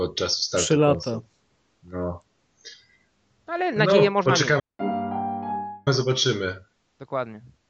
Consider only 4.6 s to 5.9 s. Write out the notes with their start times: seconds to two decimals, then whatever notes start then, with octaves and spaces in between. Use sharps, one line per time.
4.79 G2 G3 A#3 F5
5.11 G5
5.43 G#5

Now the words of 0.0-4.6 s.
od czasu startu. Trzy lata. No. Ale nadzieję no, można poczekamy,